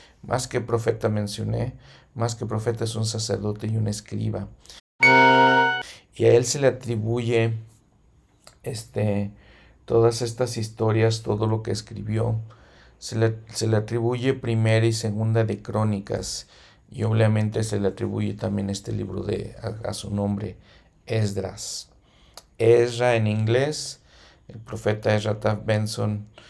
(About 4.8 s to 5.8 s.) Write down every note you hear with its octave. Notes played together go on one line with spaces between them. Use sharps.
C3 A#4 F#5 C#7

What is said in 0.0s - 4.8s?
más que profeta mencioné, más que profeta es un sacerdote y un escriba.